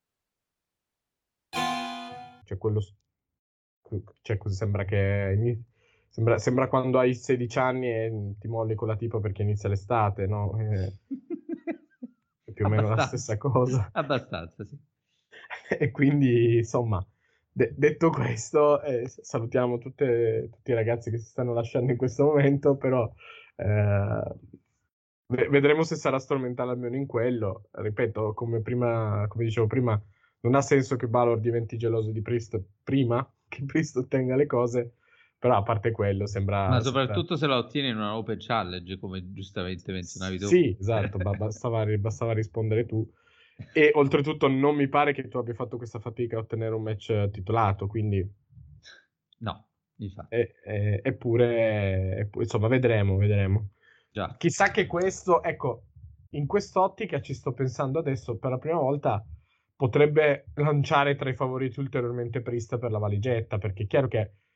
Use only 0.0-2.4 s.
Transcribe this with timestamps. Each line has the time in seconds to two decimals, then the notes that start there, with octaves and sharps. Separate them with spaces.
1.53 B3 F4 G5 G#5